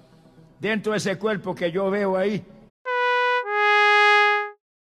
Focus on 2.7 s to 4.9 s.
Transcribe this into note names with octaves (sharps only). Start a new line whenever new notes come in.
B4
G#4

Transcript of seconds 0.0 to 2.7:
Dentro de ese cuerpo que yo veo ahí,